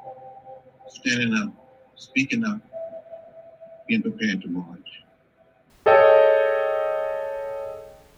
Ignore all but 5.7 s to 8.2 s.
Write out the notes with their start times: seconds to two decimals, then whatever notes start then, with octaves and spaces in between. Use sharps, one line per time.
5.86 G#4 A4 C#5 D#5 G5